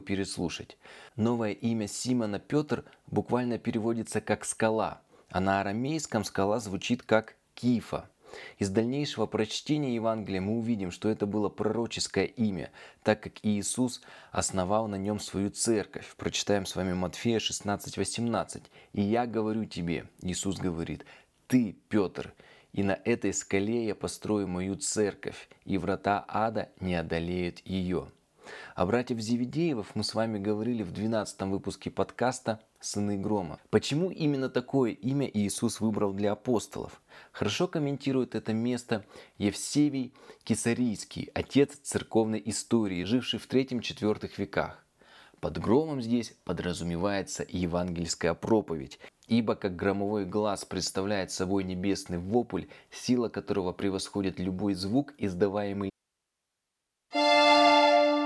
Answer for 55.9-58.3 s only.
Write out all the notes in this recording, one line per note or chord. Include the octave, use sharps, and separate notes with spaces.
D4 F5 A5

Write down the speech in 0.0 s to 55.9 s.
переслушать. Новое имя Симона Петр буквально переводится как «скала», а на арамейском скала звучит как «кифа». Из дальнейшего прочтения Евангелия мы увидим, что это было пророческое имя, так как Иисус основал на нем свою церковь. Прочитаем с вами Матфея 16:18. «И я говорю тебе», Иисус говорит, «ты, Петр, и на этой скале я построю мою церковь, и врата ада не одолеют ее». О братьев Зеведеевых мы с вами говорили в 12 выпуске подкаста «Сыны грома». Почему именно такое имя Иисус выбрал для апостолов? Хорошо комментирует это место Евсевий Кесарийский, отец церковной истории, живший в 3-4 веках. Под громом здесь подразумевается евангельская проповедь, ибо как громовой глаз представляет собой небесный вопль, сила которого превосходит любой звук, издаваемый